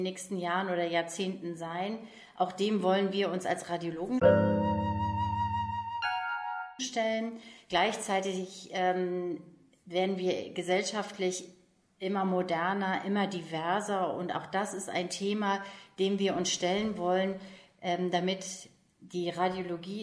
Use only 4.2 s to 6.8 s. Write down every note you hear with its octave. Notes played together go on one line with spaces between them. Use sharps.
F2 G#2 B4 C5 D5 A#5
F#5 G#5 F6